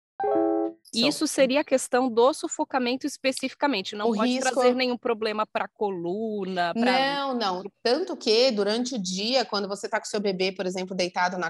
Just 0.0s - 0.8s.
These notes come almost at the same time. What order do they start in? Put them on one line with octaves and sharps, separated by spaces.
G5 G#4 C#5 E5 E4